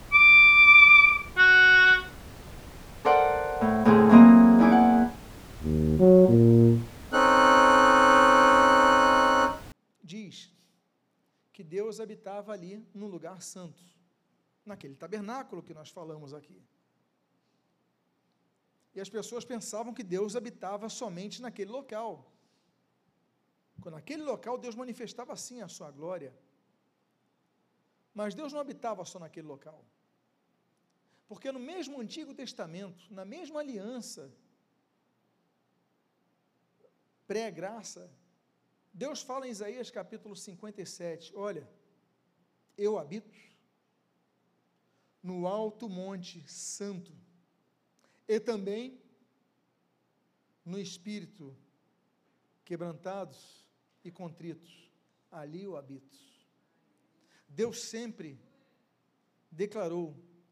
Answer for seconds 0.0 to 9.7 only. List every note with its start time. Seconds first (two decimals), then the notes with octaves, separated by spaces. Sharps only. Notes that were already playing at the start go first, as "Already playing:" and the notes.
0.13 D6
1.37 F#4
3.05 A4 A#4 C5 D5 F#5
3.61 A2
3.85 D2 A2 C3 C4 G#4
4.09 E3 F#3 A#3 C4 D#5 A#5
4.59 E2 D#4 E4 G#5 D6
4.72 F#5
5.62 D#2
5.99 F#3
6.28 A#2
7.13 C4 C#4 D#4 A4 F#6